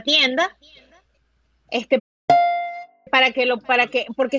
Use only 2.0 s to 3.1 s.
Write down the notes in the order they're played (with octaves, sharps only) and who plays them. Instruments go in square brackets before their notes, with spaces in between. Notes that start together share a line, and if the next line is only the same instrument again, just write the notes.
[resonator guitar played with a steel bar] F5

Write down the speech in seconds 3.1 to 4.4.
para que lo, para que, porque